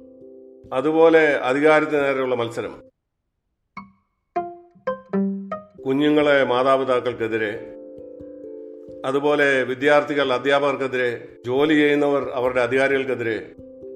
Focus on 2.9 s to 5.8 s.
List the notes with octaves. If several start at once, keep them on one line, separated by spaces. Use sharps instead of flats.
C#6
F4
C5
G3
D#5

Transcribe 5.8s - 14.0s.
കുഞ്ഞുങ്ങളെ മാതാപിതാക്കൾക്കെതിരെ അതുപോലെ വിദ്യാർത്ഥികൾ അധ്യാപകർക്കെതിരെ ജോലി ചെയ്യുന്നവർ അവരുടെ അധികാരികൾക്കെതിരെ.